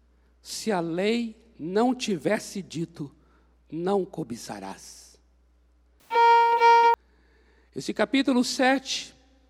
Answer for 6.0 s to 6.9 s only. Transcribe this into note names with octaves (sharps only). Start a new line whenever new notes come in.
A#4
A#4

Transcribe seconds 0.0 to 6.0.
se a lei não tivesse dito: não cobiçarás.